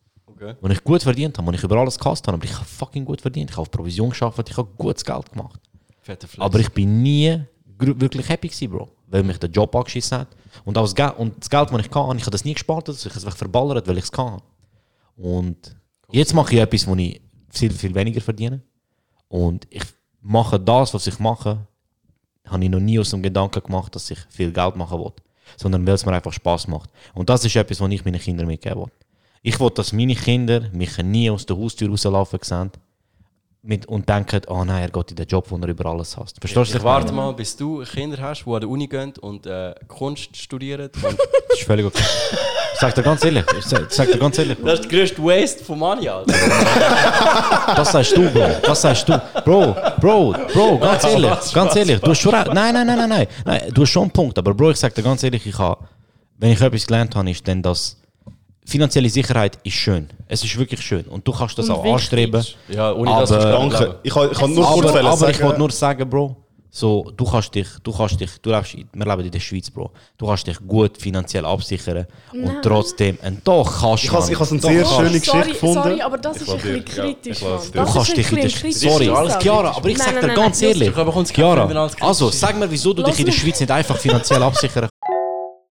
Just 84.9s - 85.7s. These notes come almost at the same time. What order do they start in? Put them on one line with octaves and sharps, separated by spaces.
G#5 F#5 F#4 E5 C5